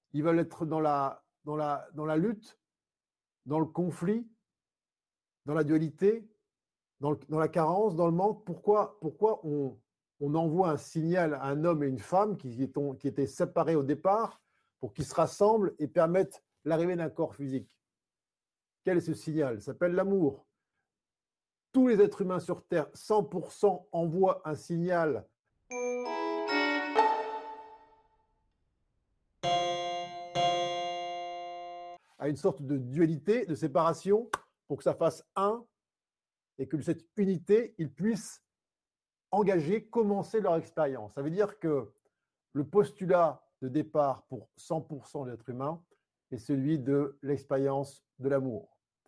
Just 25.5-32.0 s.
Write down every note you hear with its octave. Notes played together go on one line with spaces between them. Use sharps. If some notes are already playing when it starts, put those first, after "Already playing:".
B3 D7
E4 G#4 A#5
D4 F#4 A#5 F6 A#6
A4 D#5 A5
F3
F3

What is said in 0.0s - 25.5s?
Ils veulent être dans la, lutte? Dans le conflit? Dans la dualité? Dans, la carence? Dans le manque? Pourquoi, pourquoi on, on envoie un signal à un homme et une femme qui, qui étaient séparés au départ pour qu'ils se rassemblent et permettent l'arrivée d'un corps physique Quel est ce signal? S'appelle l'amour tous les êtres humains sur Terre, 100% envoient un signal